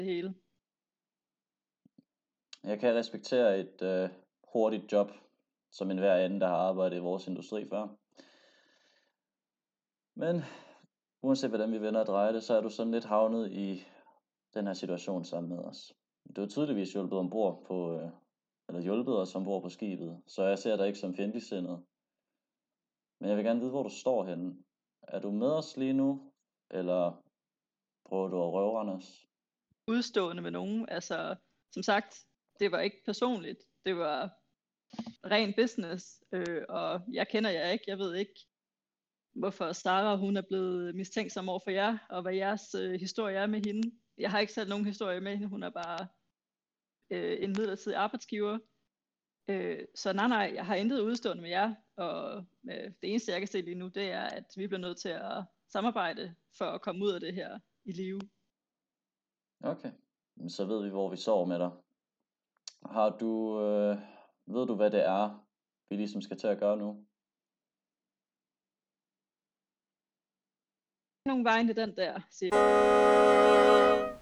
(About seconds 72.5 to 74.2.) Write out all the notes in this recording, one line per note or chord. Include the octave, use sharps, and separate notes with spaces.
G#3 B3 C#4 D#5